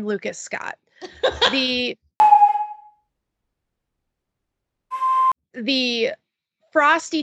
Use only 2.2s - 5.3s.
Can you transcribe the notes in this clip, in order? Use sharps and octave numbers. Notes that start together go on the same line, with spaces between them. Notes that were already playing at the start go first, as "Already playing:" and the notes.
Already playing: G#5
C6